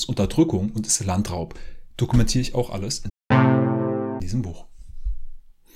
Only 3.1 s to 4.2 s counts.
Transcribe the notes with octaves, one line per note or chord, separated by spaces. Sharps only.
A2 C3